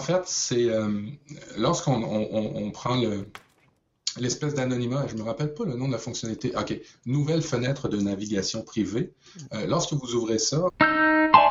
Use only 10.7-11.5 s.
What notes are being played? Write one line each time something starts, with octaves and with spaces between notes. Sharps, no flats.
D#4 E6 G6
D5 E5 G#5 A5 C6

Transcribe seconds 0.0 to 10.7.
fait, c'est lorsqu'on on prend le l'espèce d'anonymat, je me rappelle pas le nom de la fonctionnalité. OK, nouvelle fenêtre de navigation privée. Euh, lorsque vous ouvrez ça,